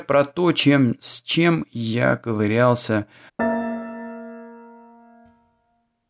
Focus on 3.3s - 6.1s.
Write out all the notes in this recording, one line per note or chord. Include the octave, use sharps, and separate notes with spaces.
A#3 E5 A6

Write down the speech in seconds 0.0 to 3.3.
про то, чем, с чем я ковырялся